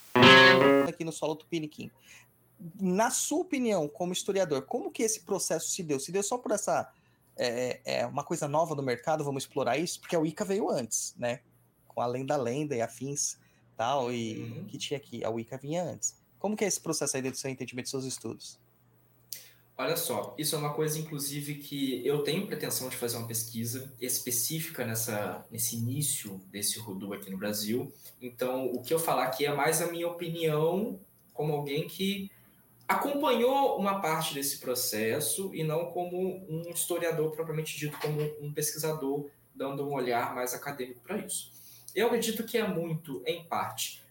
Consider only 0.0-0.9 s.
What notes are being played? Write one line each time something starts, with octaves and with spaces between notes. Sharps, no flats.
B2
C3 F#3
C#3